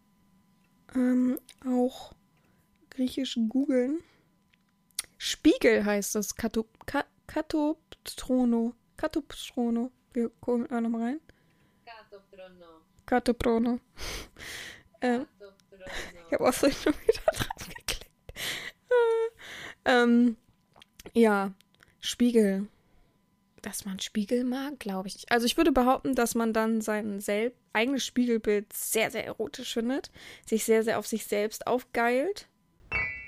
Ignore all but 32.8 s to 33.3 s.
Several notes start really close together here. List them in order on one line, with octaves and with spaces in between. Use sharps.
E7 C#7 B6 D7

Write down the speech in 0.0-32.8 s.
ähm, auch griechisch googeln. Spiegel heißt das. Katop, Katoptrono. Katoptrono. Wir gucken auch nochmal rein. Katoprono. Katoprono. ähm, ich habe auch so schon wieder drauf geklickt. ähm, ja, Spiegel. Dass man Spiegel mag, glaube ich. Also ich würde behaupten, dass man dann sein eigenes Spiegelbild sehr, sehr erotisch findet, sich sehr, sehr auf sich selbst aufgeilt,